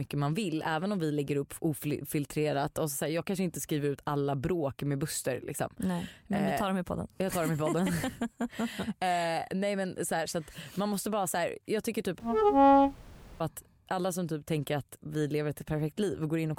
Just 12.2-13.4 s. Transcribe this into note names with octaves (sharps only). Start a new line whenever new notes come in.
A#3
A4
G#4
C#4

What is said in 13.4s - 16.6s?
att alla som typ tänker att vi lever ett perfekt liv och går in och